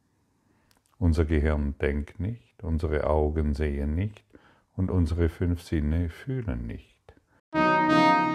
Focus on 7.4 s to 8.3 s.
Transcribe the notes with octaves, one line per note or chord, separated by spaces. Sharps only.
D#3 F#3 B3 D#4 F#4
C#3 F3 B3 D#4 F4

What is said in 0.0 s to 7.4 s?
Unser Gehirn denkt nicht, unsere Augen sehen nicht und unsere fünf Sinne fühlen nicht.